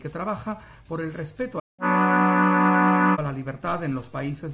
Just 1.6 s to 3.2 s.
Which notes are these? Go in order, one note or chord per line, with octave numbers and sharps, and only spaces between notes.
F#3 B3 D4